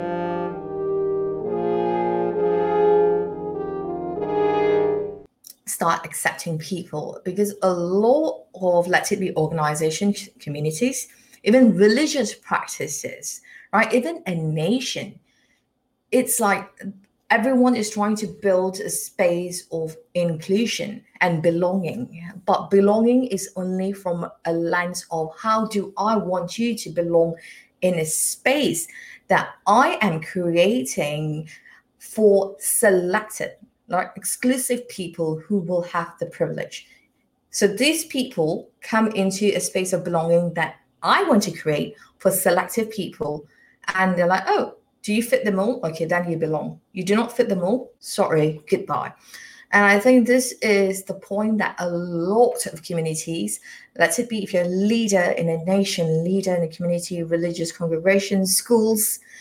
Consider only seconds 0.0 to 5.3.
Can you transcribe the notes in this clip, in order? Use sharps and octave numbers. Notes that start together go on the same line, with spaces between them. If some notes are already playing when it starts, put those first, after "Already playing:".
Already playing: G2 F3
G4
G2 D#3 G4
A#2 F3 G#4
G2 F3 G#4
F2 D#3 G#4
G4
F4
G2 D#3 G#4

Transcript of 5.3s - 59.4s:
start accepting people because a lot of let it be organization communities even religious practices right even a nation it's like everyone is trying to build a space of inclusion and belonging but belonging is only from a lens of how do i want you to belong in a space that i am creating for selected like exclusive people who will have the privilege. So these people come into a space of belonging that i want to create for selective people and they're like oh do you fit them all? Okay, then you belong. You do not fit them all. Sorry, goodbye. And I think this is the point that a lot of communities, let it be if you're a leader in a nation, leader in a community, religious congregations, schools,